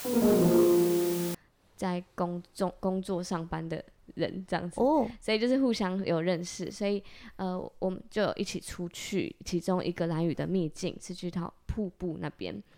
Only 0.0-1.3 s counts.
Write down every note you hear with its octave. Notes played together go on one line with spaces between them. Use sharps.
B3
A#3
G#3
F#3
F3